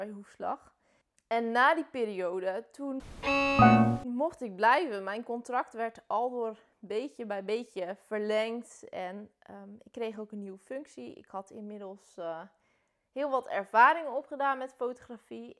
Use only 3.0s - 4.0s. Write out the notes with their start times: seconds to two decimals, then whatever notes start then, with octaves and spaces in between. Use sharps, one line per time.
3.22 C#4 E6
3.59 A#2 A3 F#5 D#6